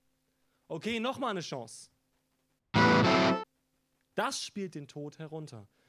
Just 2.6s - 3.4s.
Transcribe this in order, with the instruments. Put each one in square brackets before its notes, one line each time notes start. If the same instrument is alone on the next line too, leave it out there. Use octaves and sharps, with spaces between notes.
[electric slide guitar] A2 E3 G3 B3 [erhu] B4
[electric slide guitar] F#3 C4 E4 [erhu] A4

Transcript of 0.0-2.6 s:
Okay, nochmal eine Chance.